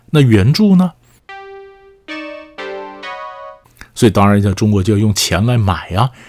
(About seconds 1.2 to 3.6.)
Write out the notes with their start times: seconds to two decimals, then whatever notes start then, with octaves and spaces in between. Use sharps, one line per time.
1.29 G4
2.08 D#4 D5 C#6 E7
2.58 G3 D4 G4 A4 C5
3.03 C#5 D#5 F#5 B5 C#6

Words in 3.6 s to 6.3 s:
所以当然在中国就要用钱来买啊。